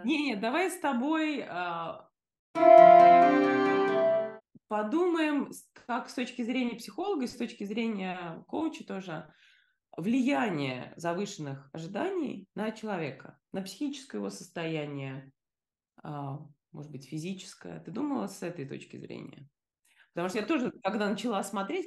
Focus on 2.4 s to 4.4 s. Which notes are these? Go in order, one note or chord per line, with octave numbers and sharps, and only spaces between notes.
E4 F4
F3
C4
D4 G4
C3
G3
A3